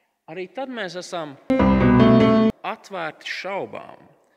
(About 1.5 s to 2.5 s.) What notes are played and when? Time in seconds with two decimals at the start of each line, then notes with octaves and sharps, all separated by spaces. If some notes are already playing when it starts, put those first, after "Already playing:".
Already playing: C4
1.59 C2
1.80 B2
2.00 A3
2.20 A3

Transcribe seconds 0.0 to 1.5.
arī tad mēs esam